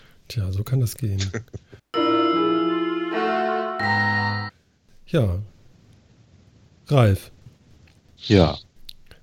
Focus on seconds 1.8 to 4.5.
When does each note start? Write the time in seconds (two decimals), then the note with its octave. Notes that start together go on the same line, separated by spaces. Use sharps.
1.94 D4 E4 F4 A#4 E6
2.32 F3 E4 G#4
3.11 A3 F#4
3.80 G#2 B3 G5 A#5 E6 A#6 B6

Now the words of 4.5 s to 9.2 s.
Ja. Ralf. Ja.